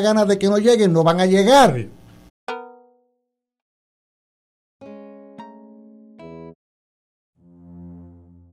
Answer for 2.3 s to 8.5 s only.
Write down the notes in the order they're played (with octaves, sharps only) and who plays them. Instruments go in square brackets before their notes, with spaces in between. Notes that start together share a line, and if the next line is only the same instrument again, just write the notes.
[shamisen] B3 A#4
[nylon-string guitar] G#3 C#4
[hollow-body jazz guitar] A3 A#5
[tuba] E2 [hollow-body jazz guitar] E4
[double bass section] F2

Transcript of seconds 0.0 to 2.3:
gana de que no lleguen, no van a llegar.